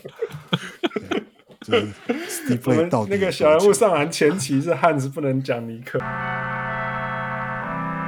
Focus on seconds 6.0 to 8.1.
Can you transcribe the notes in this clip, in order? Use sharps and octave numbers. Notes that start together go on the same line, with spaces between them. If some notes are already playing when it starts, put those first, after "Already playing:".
Already playing: C3 F#3 A3
F#5
E5
E3 G3 C4